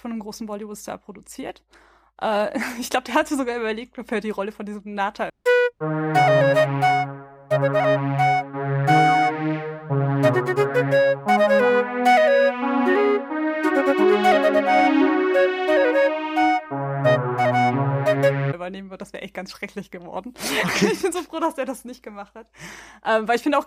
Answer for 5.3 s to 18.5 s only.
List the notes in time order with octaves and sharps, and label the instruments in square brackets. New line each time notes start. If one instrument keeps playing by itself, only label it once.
[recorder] B4
[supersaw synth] D#3
[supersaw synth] C#3 [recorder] F#5
[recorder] D#5
C#5
D#5
F#5
[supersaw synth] C#3 [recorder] D#5
[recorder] C#5
D#5
F#5
D#5
F#5
[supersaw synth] C#3
[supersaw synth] D#3 [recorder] F#5
[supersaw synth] C#3
[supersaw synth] B2 [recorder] D#5
[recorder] F#4
F#4
[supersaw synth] C#3 [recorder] G#4
[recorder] B4
C#5
[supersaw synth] G#3 [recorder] F#5
[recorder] D#5
C#5
[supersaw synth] B3 [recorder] B4
[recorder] F#5
D#5
[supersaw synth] B3 [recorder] C#5
[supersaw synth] C#4
[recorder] F#4
G#4
[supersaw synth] D#4
[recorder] D#4 [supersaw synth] F#4
[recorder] C#4
C#4
[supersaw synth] G#3 [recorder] D#4
[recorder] G#4
F#5
[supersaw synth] C#4 [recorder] D#5
[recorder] D#5
D#5
[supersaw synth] D#4 [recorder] F#5
[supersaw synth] F#4
[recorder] C#5
[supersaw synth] D#4 [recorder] D#5
[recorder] C#5
B4
C#5
F#5
[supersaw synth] C#3
[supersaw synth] B2 [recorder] D#5
[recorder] F#5
D#5
F#5
[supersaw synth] C#3
[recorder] D#5
C#5